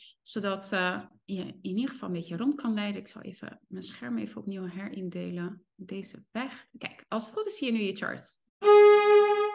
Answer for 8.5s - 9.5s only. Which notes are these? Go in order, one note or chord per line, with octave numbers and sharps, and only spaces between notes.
G#4